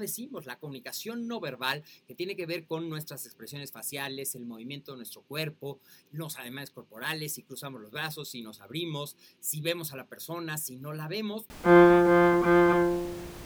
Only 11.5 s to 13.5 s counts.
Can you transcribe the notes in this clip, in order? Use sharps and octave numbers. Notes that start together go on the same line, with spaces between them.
F3
F3
F3